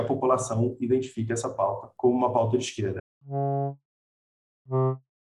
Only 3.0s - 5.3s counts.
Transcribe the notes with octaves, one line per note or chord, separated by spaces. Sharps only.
C#3
C3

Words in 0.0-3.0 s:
população identifica essa pauta como uma pauta de esquerda.